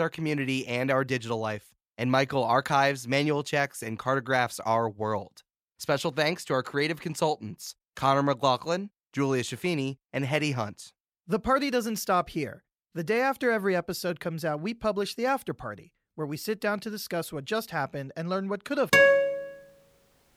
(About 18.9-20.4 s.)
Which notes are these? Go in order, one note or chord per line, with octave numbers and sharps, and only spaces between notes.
C#5